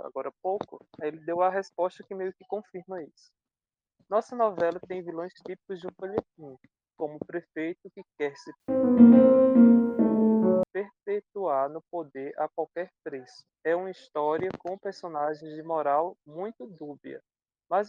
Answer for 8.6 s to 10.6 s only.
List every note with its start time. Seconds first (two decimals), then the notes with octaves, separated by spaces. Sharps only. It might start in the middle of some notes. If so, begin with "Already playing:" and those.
8.68 C4
8.83 B3
8.97 A#3
9.12 C4
9.55 A#3
9.99 A3
10.42 F#3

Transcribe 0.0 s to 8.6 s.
agora há pouco, ele deu a resposta que meio que confirma isso. Nossa novela tem vilões típicos de um folhetim, como o prefeito que quer se